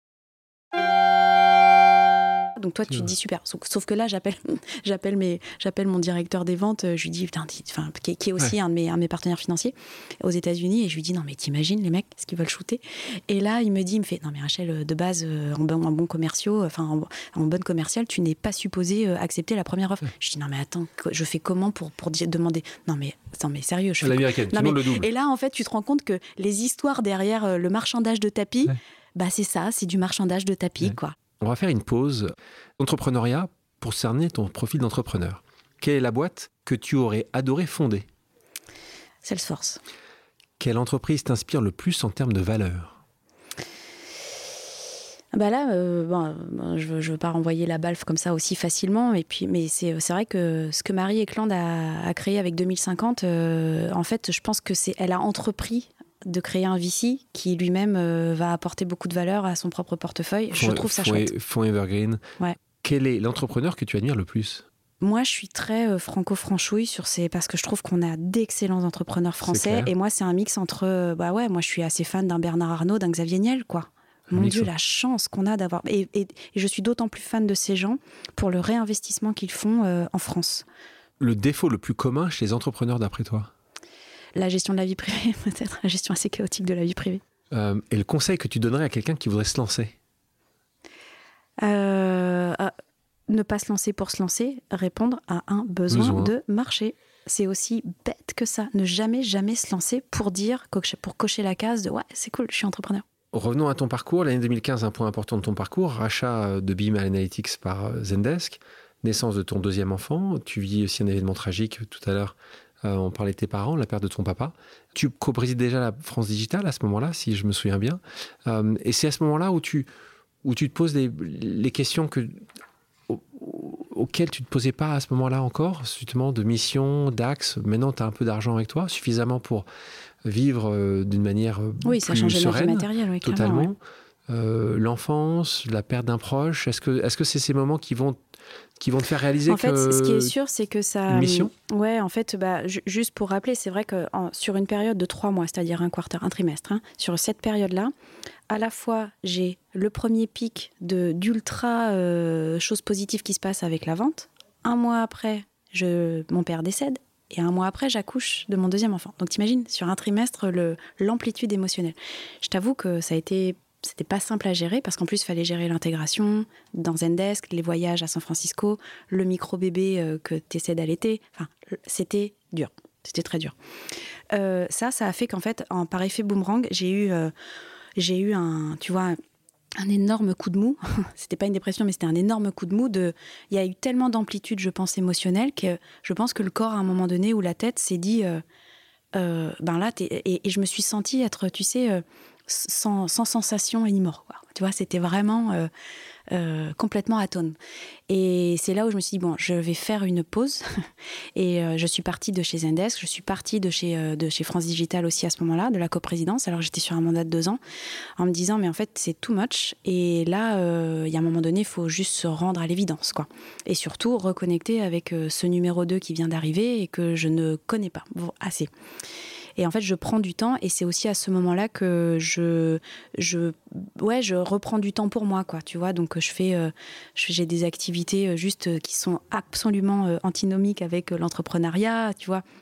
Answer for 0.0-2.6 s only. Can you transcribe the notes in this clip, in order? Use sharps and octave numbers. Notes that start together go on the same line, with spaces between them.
F#3 F5 G5